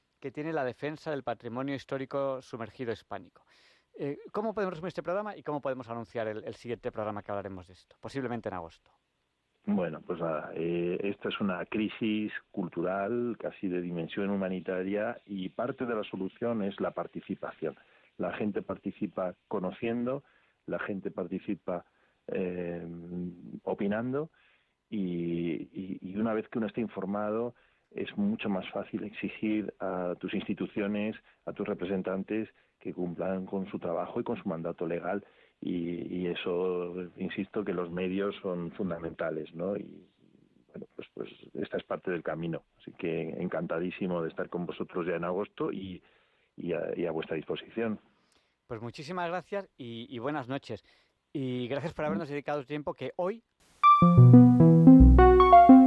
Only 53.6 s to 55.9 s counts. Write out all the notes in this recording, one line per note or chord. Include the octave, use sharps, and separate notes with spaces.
D6
F3
B2
B3
E3
C4
B1
F#4
C#6
F5
C4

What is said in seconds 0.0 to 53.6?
que tiene la defensa del patrimonio histórico sumergido hispánico. Eh, ¿Cómo podemos resumir este programa y cómo podemos anunciar el, siguiente programa que hablaremos de esto? Posiblemente en agosto. Bueno, pues nada, eh, esta es una crisis cultural casi de dimensión humanitaria y parte de la solución es la participación. La gente participa conociendo, la gente participa eh, opinando y, una vez que uno está informado es mucho más fácil exigir a tus instituciones, a tus representantes que cumplan con su trabajo y con su mandato legal y, eso, insisto, que los medios son fundamentales, ¿no? Y bueno, pues, pues esta es parte del camino. Así que encantadísimo de estar con vosotros ya en agosto y, a, vuestra disposición. Pues muchísimas gracias y buenas noches. Y gracias por habernos dedicado tiempo que hoy,